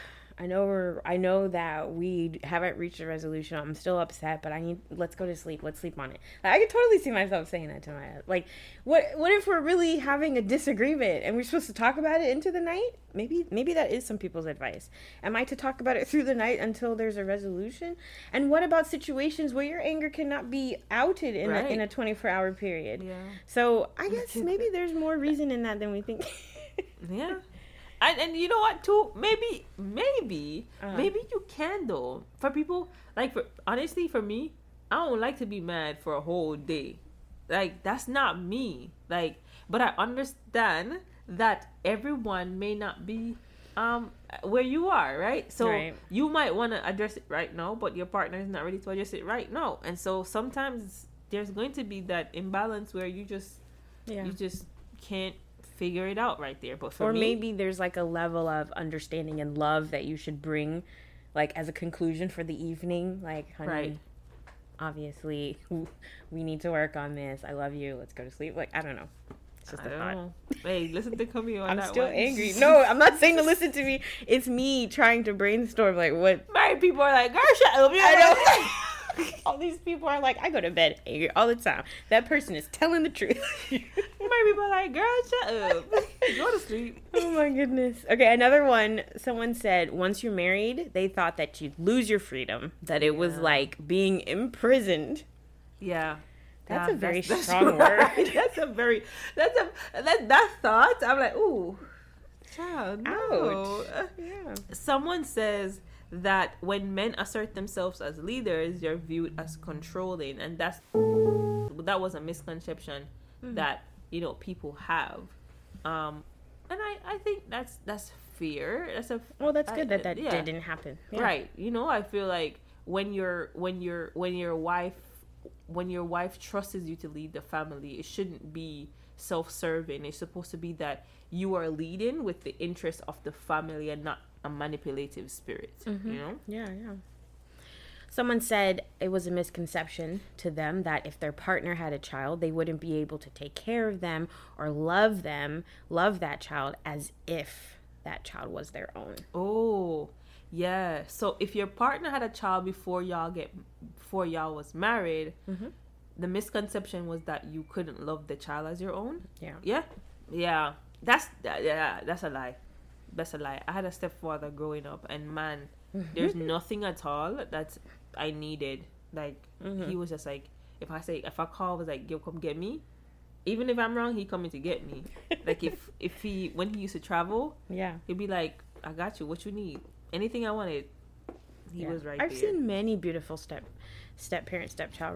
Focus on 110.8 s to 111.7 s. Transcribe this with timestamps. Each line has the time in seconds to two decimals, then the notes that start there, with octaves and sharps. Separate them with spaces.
110.94 A2 A4
111.14 A4
111.25 A2 G#4